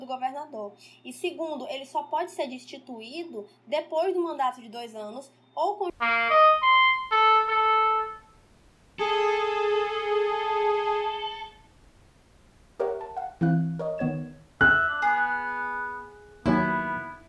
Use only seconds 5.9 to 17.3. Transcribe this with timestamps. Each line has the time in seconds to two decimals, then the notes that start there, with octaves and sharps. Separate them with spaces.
6.01 A#3
6.30 D#5
6.62 C6
7.12 A4
7.49 A4
8.99 G#4 A4
12.80 G4 A#4 C#5 E5 F#5
13.01 A5
13.17 F5 F#5
13.41 E3 C4 E4 F5 F#6
13.79 A#4 C#5 D#5
13.98 D#3 B3 C#5 G#6 E7
14.61 E5 F#6
14.88 D4
15.02 B3 G#4
16.46 D#2 F#3 B3 E4 G#5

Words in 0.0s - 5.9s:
do governador. E segundo, ele só pode ser destituído depois do mandato de dois anos ou com